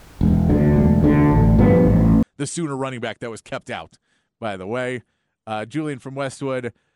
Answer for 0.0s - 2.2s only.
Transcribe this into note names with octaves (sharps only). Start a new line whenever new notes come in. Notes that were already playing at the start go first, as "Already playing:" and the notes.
E1
D2 D3
E1
D2 D3
A1
G2 F3 B3
A1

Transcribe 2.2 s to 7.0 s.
the Sooner running back that was kept out, by the way. Uh, Julian from Westwood.